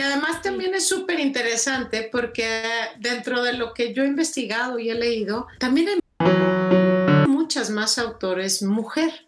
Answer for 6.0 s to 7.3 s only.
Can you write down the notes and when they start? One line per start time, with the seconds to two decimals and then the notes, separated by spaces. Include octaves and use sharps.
6.20 E3
6.25 F#3
6.71 F#3
7.08 D3